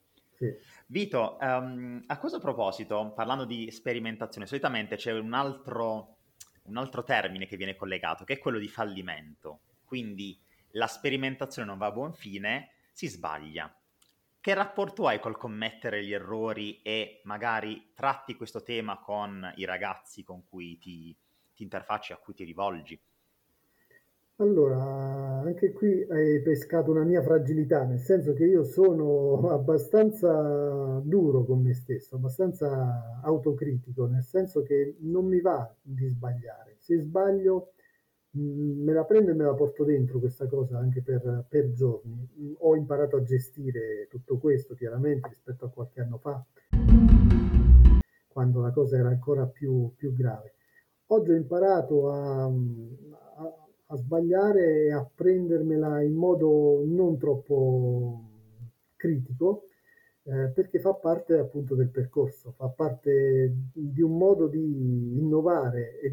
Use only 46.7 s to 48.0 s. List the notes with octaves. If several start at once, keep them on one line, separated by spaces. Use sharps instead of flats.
A#1
A3 A#3
G2 E4
F4
B1
E4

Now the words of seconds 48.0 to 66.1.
quando la cosa era ancora più, più grave. Oggi ho imparato a, a, a, sbagliare e a prendermela in modo non troppo critico, eh, perché fa parte appunto del percorso, fa parte di un modo di innovare e